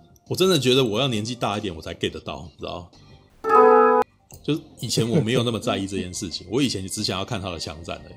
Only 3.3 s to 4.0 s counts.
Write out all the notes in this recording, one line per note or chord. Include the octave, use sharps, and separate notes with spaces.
A4
G#4
B3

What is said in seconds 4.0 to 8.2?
就是以前我没有那么在意这件事情， 我以前只想要看他的枪战的。